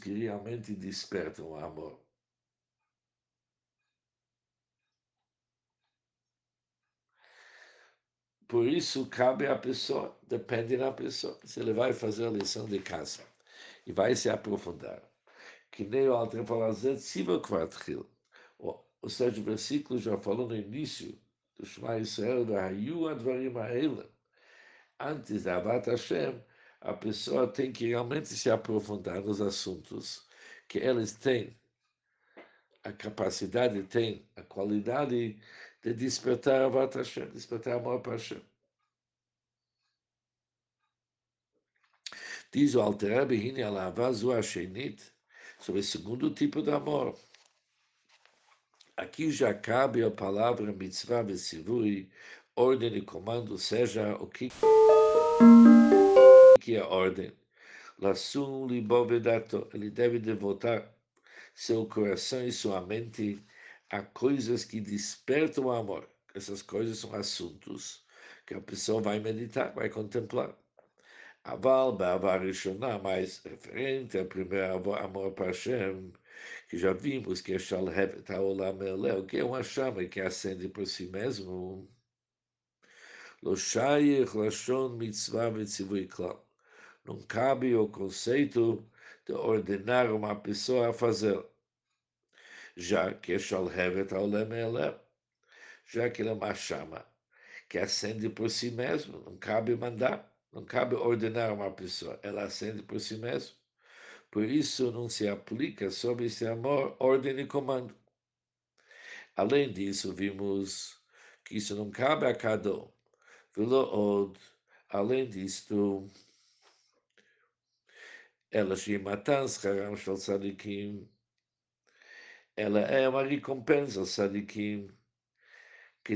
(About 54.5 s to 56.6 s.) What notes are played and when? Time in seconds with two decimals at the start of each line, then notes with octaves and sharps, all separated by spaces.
54.63 A4
54.89 D#5
55.15 A#4
55.40 A#3
55.65 D4
55.92 G4
56.16 C5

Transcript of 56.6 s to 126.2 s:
que é ordem Lassum libovedato, ele deve devotar seu coração e sua mente a coisas que despertam o amor. Essas coisas são assuntos que a pessoa vai meditar, vai contemplar. Aval, Ba'avar Rishonah, mais referente ao primeiro amor para Hashem, que já vimos que é Shalhevet Haolam que é uma chama que acende por si mesmo. Lo Shayech Lashon Mitzvah Vetzivui. Não cabe o conceito de ordenar uma pessoa a fazer, já que é Shalhevet Haolam Eleu, já que ele é uma chama que acende por si mesmo, não cabe mandar, não cabe ordenar uma pessoa, ela acende por si mesmo. Por isso não se aplica sobre esse amor ordem e comando. Além disso, vimos que isso não cabe a cada um. Além disto, ela ela é uma recompensa Sadikim. Que